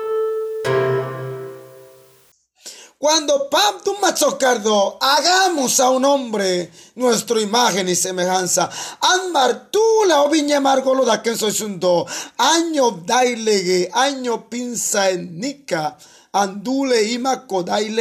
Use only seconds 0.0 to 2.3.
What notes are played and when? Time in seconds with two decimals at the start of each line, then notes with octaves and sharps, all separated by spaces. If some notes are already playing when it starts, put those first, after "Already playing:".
Already playing: A4
0.65 C3 E3 A#3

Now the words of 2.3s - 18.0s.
Cuando Pabdu Machocardo, hagamos a un hombre nuestra imagen y semejanza. Anmar tú la oviña margolo da que soy sundo. Año dailege, año pinza en nica. Andule ima